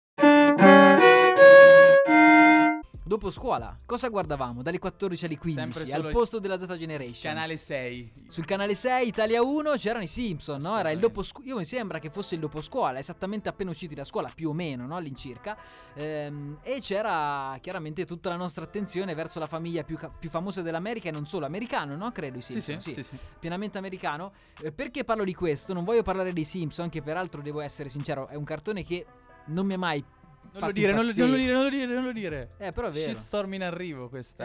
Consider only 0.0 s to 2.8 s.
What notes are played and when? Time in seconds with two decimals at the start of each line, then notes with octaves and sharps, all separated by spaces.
0.20 D4
0.59 G3 C#4
1.00 F#4 B4
1.37 C#5
2.08 D#4 F5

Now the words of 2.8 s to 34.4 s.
Dopo scuola, cosa guardavamo? Dalle 14 alle 15, al posto della Data Generation. Canale 6. Sul canale 6, Italia 1, c'erano i Simpson, no? Era il dopo scuola. Io mi sembra che fosse il dopo scuola, esattamente appena usciti da scuola, più o meno, no? All'incirca. Ehm, e c'era chiaramente tutta la nostra attenzione verso la famiglia più, più famosa dell'america e non solo, americano, no? Credo i Simpson. Sì, sì, sì, sì. Pienamente americano. Eh, perché parlo di questo? Non voglio parlare dei Simpson, che peraltro devo essere sincero, è un cartone che non mi è mai Non lo dire, non lo, non lo dire, non lo dire, non lo dire. Eh, però è vero. Shitstorm in arrivo questa.